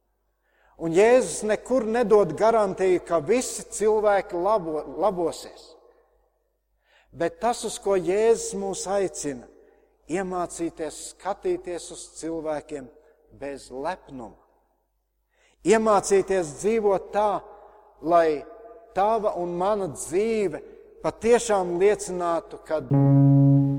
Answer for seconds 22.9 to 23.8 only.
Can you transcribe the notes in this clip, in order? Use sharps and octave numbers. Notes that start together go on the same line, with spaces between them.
C#3 C#4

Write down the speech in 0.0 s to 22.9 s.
Un Jēzus nekur nedod garantiju, ka visi cilvēki labo, labosies. Bet tas, uz ko Jēzus mūs aicina, iemācīties skatīties uz cilvēkiem bez lepnuma. Iemācīties dzīvot tā, lai tava un mana dzīve patiešām liecinātu, ka